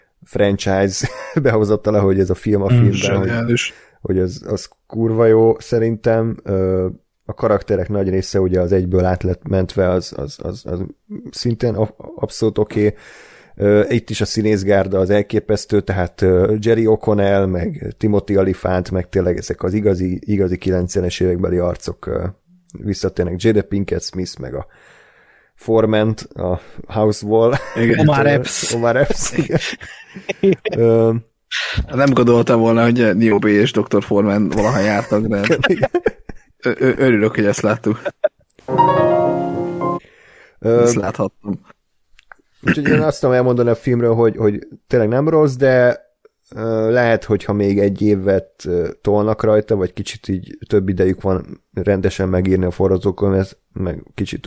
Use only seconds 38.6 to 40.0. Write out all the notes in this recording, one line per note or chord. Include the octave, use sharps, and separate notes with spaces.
C3 D#3 F#3
A#5
C#5
A#2 F3 D#5
F5
C#3 F3
A#2 F3
C#3 F3 C6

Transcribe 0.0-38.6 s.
franchise behozatta le, hogy ez a film a mm, filmben, hogy, hogy az, az kurva jó szerintem. Ö, a karakterek nagy része ugye az egyből át lett mentve, az, az, az, az szintén abszolút oké. Okay itt is a színészgárda az elképesztő, tehát Jerry O'Connell, meg Timothy Alifant, meg tényleg ezek az igazi, igazi 90-es évekbeli arcok visszatérnek. Jada Pinkett Smith, meg a Forment, a Housewall. Omar Epps. Omar Epps, Nem gondoltam volna, hogy Neo és Dr. Forman valaha jártak, de örülök, hogy ezt láttuk.